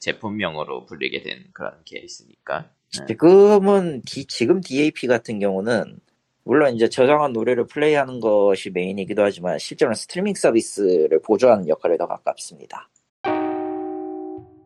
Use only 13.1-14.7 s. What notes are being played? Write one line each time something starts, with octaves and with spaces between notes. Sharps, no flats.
D#4 F#4 G5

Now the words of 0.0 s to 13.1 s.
제품명으로 불리게 된 그런 케이스니까. 지금은 디- 지금 DAP 같은 경우는 물론 이제 저장한 노래를 플레이하는 것이 메인이기도 하지만 실제로는 스트리밍 서비스를 보조하는 역할에 더 가깝습니다.